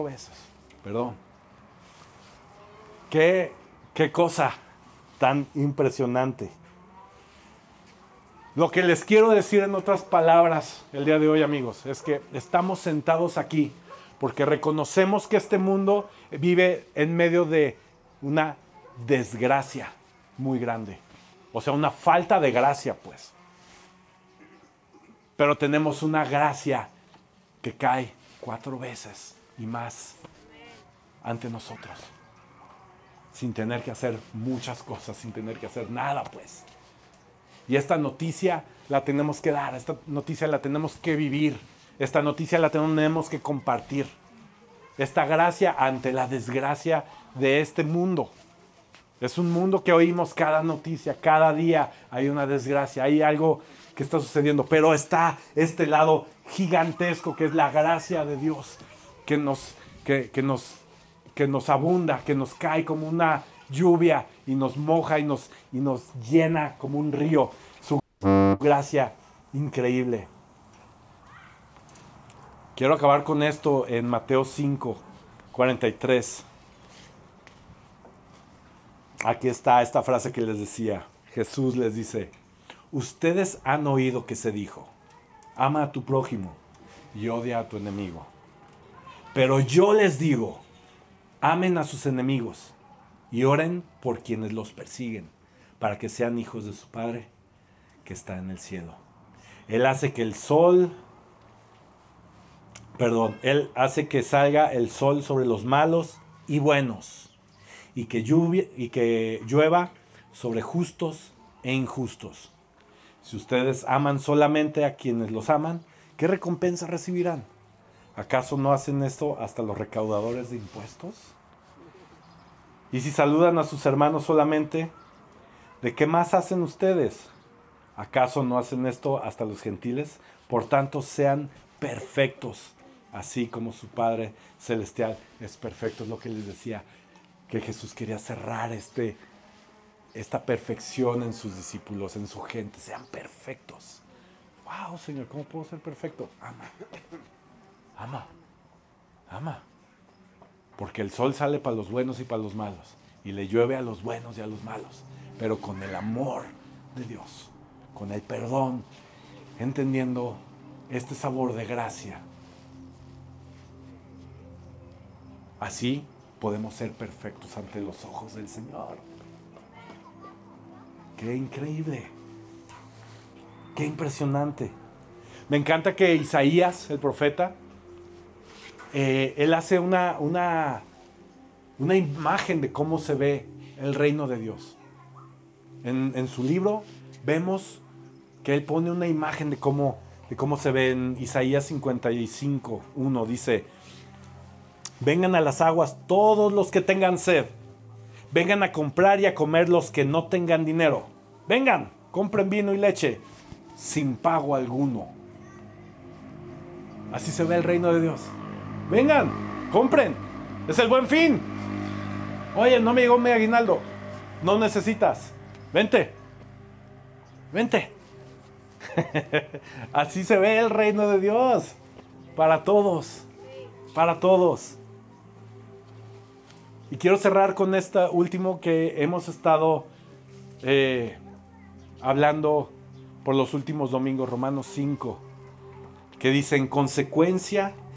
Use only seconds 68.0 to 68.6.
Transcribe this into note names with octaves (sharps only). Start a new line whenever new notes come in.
G2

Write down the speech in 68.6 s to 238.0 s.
gracia increíble. Quiero acabar con esto en Mateo 5, 43. Aquí está esta frase que les decía. Jesús les dice, ustedes han oído que se dijo, ama a tu prójimo y odia a tu enemigo. Pero yo les digo, amen a sus enemigos y oren por quienes los persiguen, para que sean hijos de su Padre que está en el cielo. Él hace que el sol, perdón, Él hace que salga el sol sobre los malos y buenos y que, lluvia, y que llueva sobre justos e injustos. Si ustedes aman solamente a quienes los aman, ¿qué recompensa recibirán? ¿Acaso no hacen esto hasta los recaudadores de impuestos? Y si saludan a sus hermanos solamente, ¿de qué más hacen ustedes? ¿Acaso no hacen esto hasta los gentiles? Por tanto, sean perfectos, así como su Padre Celestial es perfecto. Es lo que les decía que Jesús quería cerrar este, esta perfección en sus discípulos, en su gente. Sean perfectos. Wow, Señor, ¿cómo puedo ser perfecto? Ama. Ama. Ama. Porque el sol sale para los buenos y para los malos. Y le llueve a los buenos y a los malos. Pero con el amor de Dios. Con el perdón. Entendiendo este sabor de gracia. Así podemos ser perfectos ante los ojos del Señor. Qué increíble. Qué impresionante. Me encanta que Isaías, el profeta, eh, él hace una, una, una, imagen de cómo se ve el reino de Dios. En, en, su libro vemos que él pone una imagen de cómo, de cómo se ve en Isaías 55, 1. Dice, Vengan a las aguas todos los que tengan sed. Vengan a comprar y a comer los que no tengan dinero. Vengan, compren vino y leche sin pago alguno. Así se ve el reino de Dios. Vengan, compren. Es el buen fin. Oye, no me llegó mi aguinaldo. No necesitas. Vente. Vente. Así se ve el reino de Dios. Para todos. Para todos. Y quiero cerrar con esta último que hemos estado eh, hablando por los últimos domingos, Romanos 5, que dice, en consecuencia,